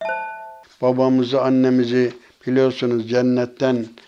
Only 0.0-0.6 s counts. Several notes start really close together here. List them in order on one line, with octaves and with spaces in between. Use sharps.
E5 A5 C5